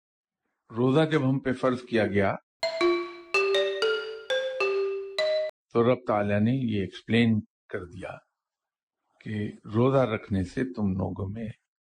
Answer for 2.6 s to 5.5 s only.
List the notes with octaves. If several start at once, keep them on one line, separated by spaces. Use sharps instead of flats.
E5
F4
G4
D5
A4
C5
G4
D#5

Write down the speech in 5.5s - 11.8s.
تو رب تعالیٰ نے یہ ایکسپلین کر دیا کہ روزہ رکھنے سے تم لوگوں میں